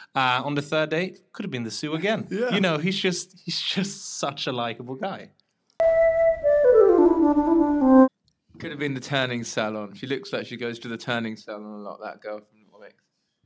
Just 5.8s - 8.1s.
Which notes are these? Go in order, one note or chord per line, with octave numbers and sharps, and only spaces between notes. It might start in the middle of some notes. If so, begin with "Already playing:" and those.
Already playing: E5
D5
B4
A4
G4
F4
D4
E4
D4
D4
E4
D4
C4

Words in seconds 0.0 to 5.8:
Uh, on the third date, could have been the zoo again. Yeah. You know, he's just he's just such a likable guy.